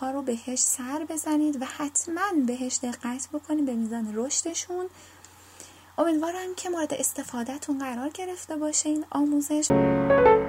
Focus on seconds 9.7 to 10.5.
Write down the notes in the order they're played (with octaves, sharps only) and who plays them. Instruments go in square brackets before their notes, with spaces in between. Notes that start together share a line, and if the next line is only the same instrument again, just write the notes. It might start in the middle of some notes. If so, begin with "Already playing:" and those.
Already playing: [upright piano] C#2 C#3 F#3 A3
[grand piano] C#5
B4
A4